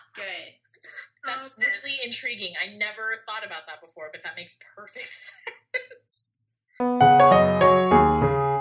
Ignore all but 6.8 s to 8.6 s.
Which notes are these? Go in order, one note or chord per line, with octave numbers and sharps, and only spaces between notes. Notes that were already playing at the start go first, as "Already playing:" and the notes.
Already playing: B3
C#3 F#5
C#5
F#2 D#5
F#3 C#5
D#2 G#4
C#3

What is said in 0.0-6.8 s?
Good. That's Um, really intriguing. I never thought about that before, but that makes perfect sense.